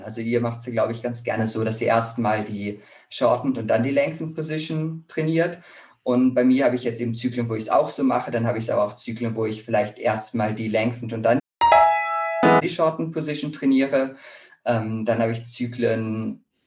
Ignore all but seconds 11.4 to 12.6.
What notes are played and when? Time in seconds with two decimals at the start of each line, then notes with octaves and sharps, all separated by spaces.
11.61 A#5
11.72 E5 G#5
12.43 E3 G#3 B3